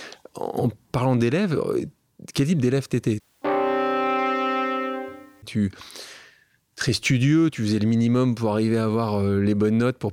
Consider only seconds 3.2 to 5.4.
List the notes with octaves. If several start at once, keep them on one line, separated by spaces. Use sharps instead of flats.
C4 D4 G4 C#5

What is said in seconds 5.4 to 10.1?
Tu très studieux, tu faisais le minimum pour arriver à avoir euh, les bonnes notes pour